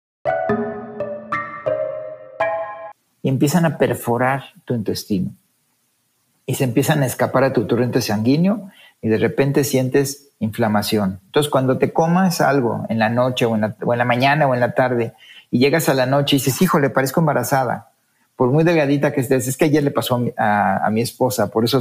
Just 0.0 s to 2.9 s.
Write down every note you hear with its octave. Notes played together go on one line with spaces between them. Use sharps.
D5 E5 F#5 F#6
A3 A#3 G#4 A6
D5
D6 E6 A6 A#6 C7
C5 C#5 D#5
E5 G#5 C6 G#6 A#6 D7